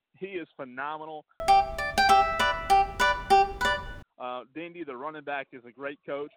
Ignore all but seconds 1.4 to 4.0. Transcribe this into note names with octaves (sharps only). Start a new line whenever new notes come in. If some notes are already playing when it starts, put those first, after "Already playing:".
Already playing: E5
G4
D5
G5
G4 E5
B4 D5
G4
B4 D5
G4
B4 D5